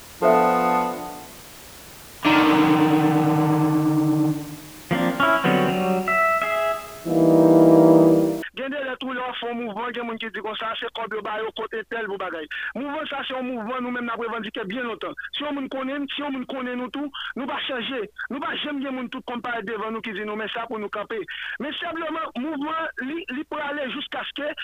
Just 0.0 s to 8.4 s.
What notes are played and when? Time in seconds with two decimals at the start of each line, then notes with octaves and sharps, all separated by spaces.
0.22 F3 B3 D4 A4 C5 E5
2.25 D3 D#3
4.91 F3 A#3 C4 D4
5.20 C#4 E4
5.44 D3 F#3 G3 B3 C4
5.69 F#3 G3
6.08 E5
6.42 G#4 E5
7.07 E3 G3 A#3 D#4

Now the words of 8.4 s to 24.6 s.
Gen de letrou lò fon mouvman, gen moun ki di kon sa, se kob yo bayon kote tel pou bagay. Mouvman sa se yon mouvman nou men na prevandike bien lontan. Si yon moun konen, si yon moun konen nou tou, nou ba chanje. Nou ba jem gen moun tout kompare devan nou ki di nou men sa pou nou kape. Men sebleman, mouvman li, li pou ale jusqu'aske